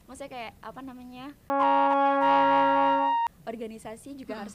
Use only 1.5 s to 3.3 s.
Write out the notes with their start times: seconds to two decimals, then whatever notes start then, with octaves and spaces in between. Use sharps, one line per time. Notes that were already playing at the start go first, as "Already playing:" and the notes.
Already playing: C#4
1.59 C6
1.63 A#5
1.89 A#5
1.93 G#5
2.20 A#5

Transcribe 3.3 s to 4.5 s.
organisasi juga harus